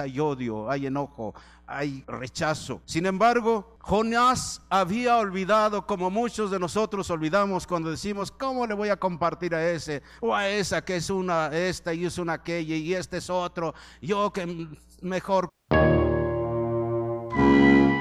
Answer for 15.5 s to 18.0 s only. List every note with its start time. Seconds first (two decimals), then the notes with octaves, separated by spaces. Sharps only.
15.71 D#2 A#2 C#5
17.33 C#2 A#3 B5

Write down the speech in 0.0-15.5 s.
hay odio, hay enojo, hay rechazo. Sin embargo, Jonás había olvidado, como muchos de nosotros olvidamos cuando decimos, ¿cómo le voy a compartir a ese o a esa que es una esta y es una aquella y este es otro? Yo que mejor